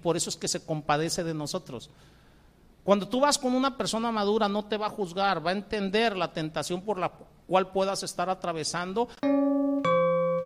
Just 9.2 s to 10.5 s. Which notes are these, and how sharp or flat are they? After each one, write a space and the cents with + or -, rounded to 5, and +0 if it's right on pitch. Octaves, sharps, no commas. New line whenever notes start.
C#4 +0 D5 -30
E3 +45 C5 -10 C#6 +45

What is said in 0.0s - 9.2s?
por eso es que se compadece de nosotros. Cuando tú vas con una persona madura no te va a juzgar, va a entender la tentación por la cual puedas estar atravesando,